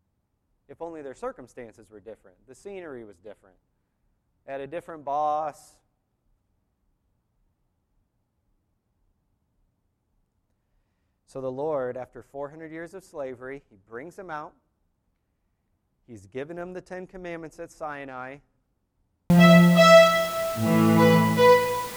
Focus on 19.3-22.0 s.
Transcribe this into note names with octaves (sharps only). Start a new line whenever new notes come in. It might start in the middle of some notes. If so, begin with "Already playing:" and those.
Already playing: F3
E5
E5
A2 E3
B4
B4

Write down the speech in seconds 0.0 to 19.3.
If only their circumstances were different, the scenery was different, had a different boss. So the Lord, after 400 years of slavery, he brings them out. He's given them the Ten Commandments at Sinai